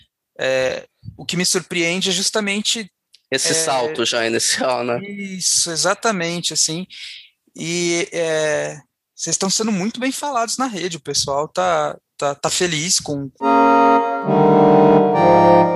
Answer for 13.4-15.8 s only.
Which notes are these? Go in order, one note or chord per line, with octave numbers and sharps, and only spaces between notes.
A#3 C#4 G#4 A#5
D3 D#3 G3 A3
G#2 F3 D5 G5 A#5